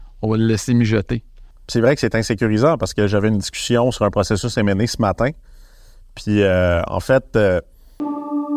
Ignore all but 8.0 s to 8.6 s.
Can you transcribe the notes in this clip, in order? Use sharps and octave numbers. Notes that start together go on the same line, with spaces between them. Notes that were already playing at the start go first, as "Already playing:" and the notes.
Already playing: D4